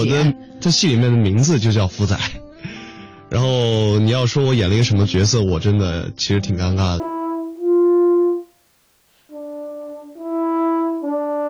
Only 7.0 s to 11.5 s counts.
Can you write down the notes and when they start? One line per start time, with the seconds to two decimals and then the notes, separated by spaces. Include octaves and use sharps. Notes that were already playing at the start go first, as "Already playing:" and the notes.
Already playing: E4
7.58 F4
9.31 D4
10.17 E4
11.03 D4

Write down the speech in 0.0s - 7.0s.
我的在戏里面的名字就叫福仔。然后你要说我演了一个什么角色，我真的其实挺尴尬的。